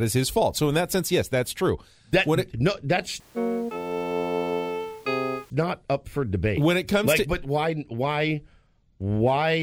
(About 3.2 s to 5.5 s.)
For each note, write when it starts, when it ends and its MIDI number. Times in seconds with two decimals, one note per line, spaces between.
3.36 3.59 54
3.36 3.71 58
3.71 4.93 41
3.71 5.00 69
5.06 5.35 48
5.06 5.39 68